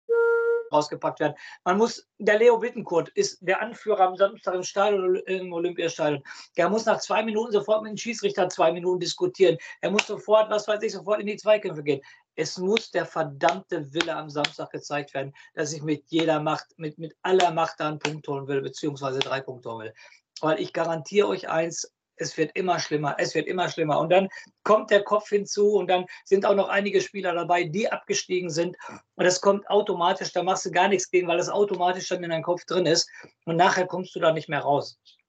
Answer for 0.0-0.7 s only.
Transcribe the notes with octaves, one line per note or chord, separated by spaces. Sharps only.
A#4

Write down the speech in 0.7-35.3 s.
rausgepackt werden. Man muss, der Leo Bittenkurt ist der Anführer am Samstag im Stadion, im Olympiastadion. Der muss nach zwei Minuten sofort mit dem Schiedsrichter zwei Minuten diskutieren. Er muss sofort, was weiß ich, sofort in die Zweikämpfe gehen. Es muss der verdammte Wille am Samstag gezeigt werden, dass ich mit jeder Macht, mit, mit aller Macht da einen Punkt holen will, beziehungsweise drei Punkte holen will. Weil ich garantiere euch eins, es wird immer schlimmer, es wird immer schlimmer. Und dann kommt der Kopf hinzu und dann sind auch noch einige Spieler dabei, die abgestiegen sind. Und das kommt automatisch, da machst du gar nichts gegen, weil das automatisch dann in deinem Kopf drin ist. Und nachher kommst du da nicht mehr raus.